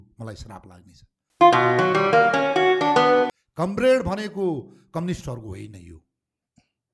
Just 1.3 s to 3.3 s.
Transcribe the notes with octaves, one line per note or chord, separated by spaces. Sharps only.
F4
B2
F#3
G3
A#3
C#4
F#4
D4
B3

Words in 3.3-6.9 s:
कमरेड भनेको कम्युनिस्टहरूको होइन यो।